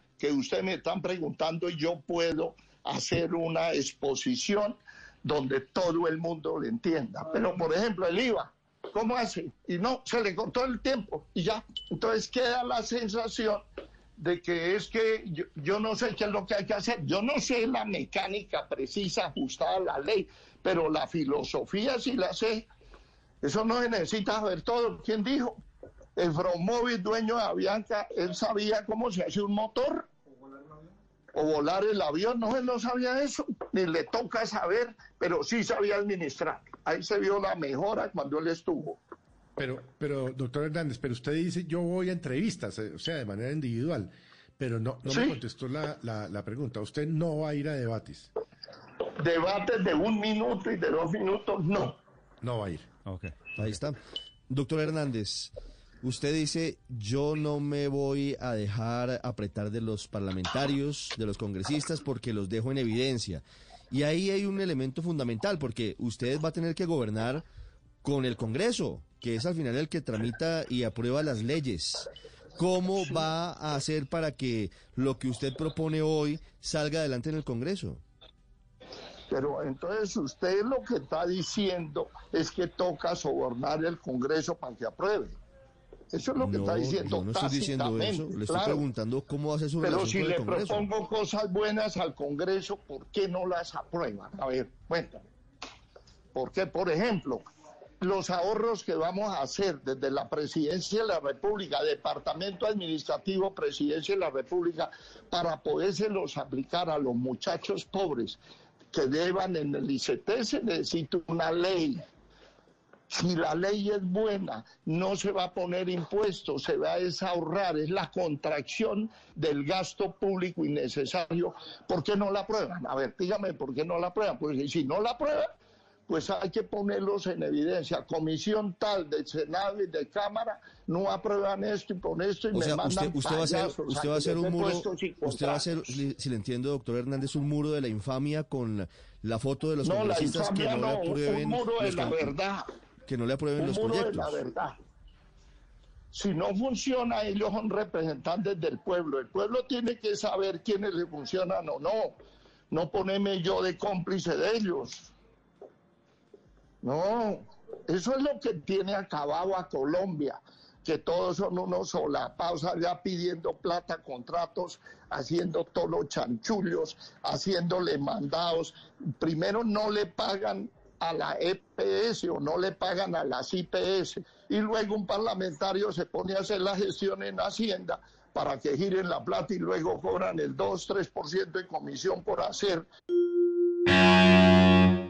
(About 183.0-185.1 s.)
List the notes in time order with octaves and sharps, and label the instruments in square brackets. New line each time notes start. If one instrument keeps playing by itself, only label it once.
[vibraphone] F4
[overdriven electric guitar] F#2 C#4